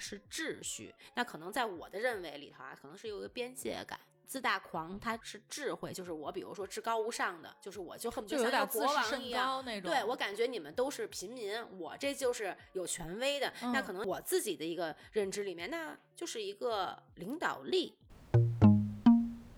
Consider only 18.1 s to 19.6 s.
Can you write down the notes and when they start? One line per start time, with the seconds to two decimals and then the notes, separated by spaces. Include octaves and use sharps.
18.34 A#2
18.62 G#2 G#3
19.06 A#3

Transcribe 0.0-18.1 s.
是秩序。那可能在我的认为里头啊，可能是有一个边界感。自大狂，他是智慧，就是我，比如说至高无上的，就是我就恨不得像国王一样那种。对我感觉你们都是平民，我这就是有权威的。那可能我自己的一个认知里面，那就是一个领导力。